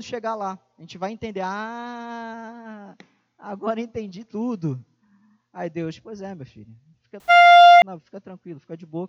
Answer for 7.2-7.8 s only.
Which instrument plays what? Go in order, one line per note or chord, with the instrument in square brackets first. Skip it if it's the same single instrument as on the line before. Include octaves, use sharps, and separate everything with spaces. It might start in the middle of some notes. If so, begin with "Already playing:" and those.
[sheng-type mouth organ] F5